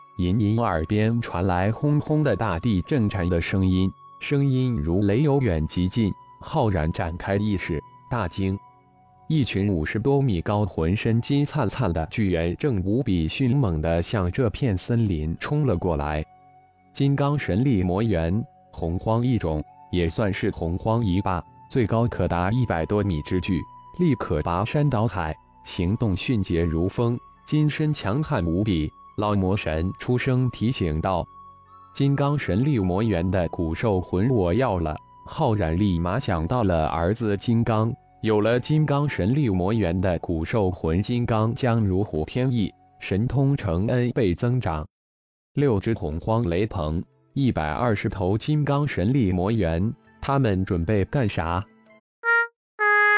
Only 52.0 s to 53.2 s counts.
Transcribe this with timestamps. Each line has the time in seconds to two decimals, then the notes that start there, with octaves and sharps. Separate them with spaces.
52.25 A#4
52.81 G#4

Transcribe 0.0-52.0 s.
隐隐耳边传来轰轰的大地震颤的声音，声音如雷由远及近。浩然展开意识，大惊：一群五十多米高、浑身金灿灿的巨猿正无比迅猛地向这片森林冲了过来。金刚神力魔猿，洪荒异种。也算是洪荒一霸，最高可达一百多米之巨，力可拔山倒海，行动迅捷如风，金身强悍无比。老魔神出声提醒道：“金刚神力魔元的骨兽魂我要了。浩然立马想到了儿子金刚，有了金刚神力魔元的骨兽魂，金刚将如虎添翼，神通成 N 倍增长。六只洪荒雷鹏，一百二十头金刚神力魔猿，他们准备干啥？